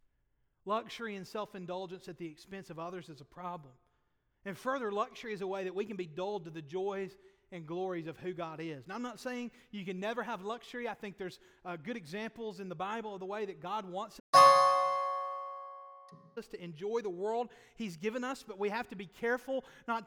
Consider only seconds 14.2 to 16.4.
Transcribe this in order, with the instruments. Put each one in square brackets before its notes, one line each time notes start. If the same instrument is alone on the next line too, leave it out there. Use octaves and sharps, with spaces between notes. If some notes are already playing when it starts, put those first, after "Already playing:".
[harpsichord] C#5 F#5 G#5 A5 C6 D#6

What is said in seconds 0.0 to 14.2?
Luxury and self indulgence at the expense of others is a problem. And further, luxury is a way that we can be dulled to the joys and glories of who God is. Now, I'm not saying you can never have luxury. I think there's uh, good examples in the Bible of the way that God wants